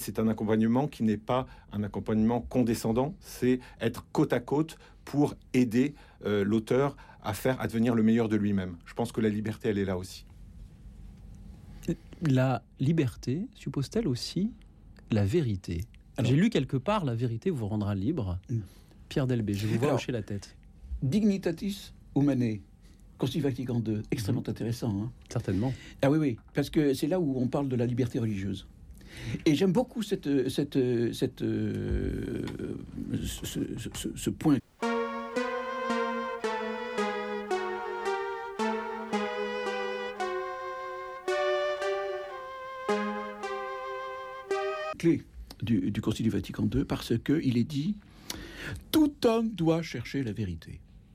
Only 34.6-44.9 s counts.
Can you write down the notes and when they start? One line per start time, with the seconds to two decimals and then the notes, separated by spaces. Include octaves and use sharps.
34.82 A#3 A#4 C#5
35.36 B3 B4 C5
35.90 A#3 A#4
36.43 A3 A4 B4
36.98 G#3 G#4
37.51 F#4 A#4
38.05 G4
38.59 A3 A4 A#4
39.13 G#3 G#4 B4
39.66 G4
40.20 F#4 C5
41.27 F#4 D5
41.81 G4 D5
42.35 C5
42.89 G#3 G#4
43.43 G4 C5
44.51 G4 D#5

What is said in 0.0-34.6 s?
c'est un accompagnement qui n'est pas un accompagnement condescendant, c'est être côte à côte pour aider euh, l'auteur à faire advenir le meilleur de lui-même. Je pense que la liberté, elle est là aussi. La liberté suppose-t-elle aussi la vérité? J'ai lu quelque part la vérité vous rendra libre. Mm. Pierre Delbé, je vous vois hocher la tête. Dignitatis humanae. Concile Vatican II, extrêmement Mhm. intéressant. hein. Certainement. Ah oui, oui, parce que c'est là où on parle de la liberté religieuse. Et j'aime beaucoup cette, ce, point